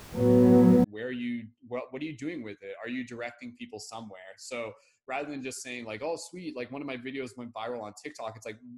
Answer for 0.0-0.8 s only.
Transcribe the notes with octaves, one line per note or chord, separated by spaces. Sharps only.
A2 F#3 B3